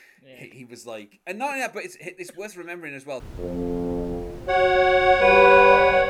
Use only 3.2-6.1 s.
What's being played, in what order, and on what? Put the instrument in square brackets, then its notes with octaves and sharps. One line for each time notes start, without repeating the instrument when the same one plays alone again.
[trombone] F2
[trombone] F#4 [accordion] C#5 F#5
[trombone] G3 [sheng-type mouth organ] B4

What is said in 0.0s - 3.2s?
Yeah. he, he was like, and not only that, but it's it's worth remembering as well